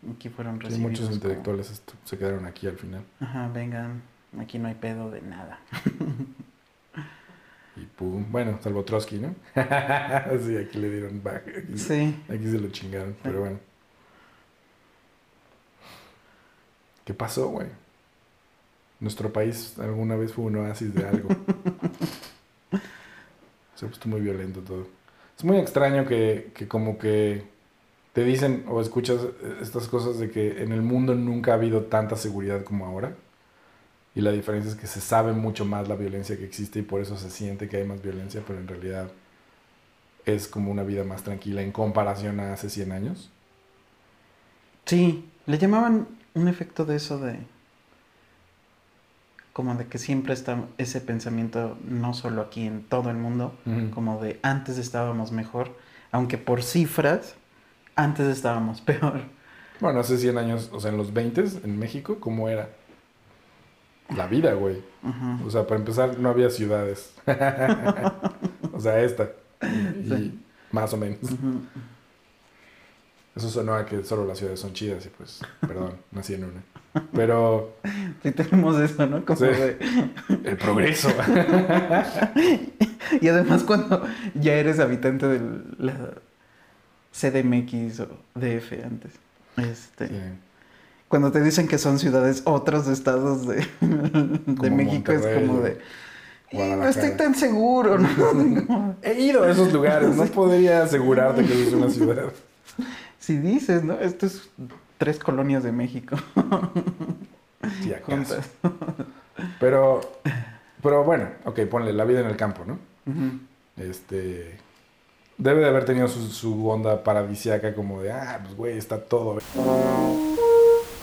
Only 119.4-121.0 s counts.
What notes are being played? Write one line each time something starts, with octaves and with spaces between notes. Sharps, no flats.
C3 F#3 A#3 C#4
D#4
A#4